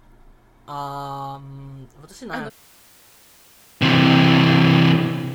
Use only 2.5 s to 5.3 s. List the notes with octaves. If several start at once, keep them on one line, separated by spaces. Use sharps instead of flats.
C3 E3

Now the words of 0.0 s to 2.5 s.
あーうん私なんあやろ。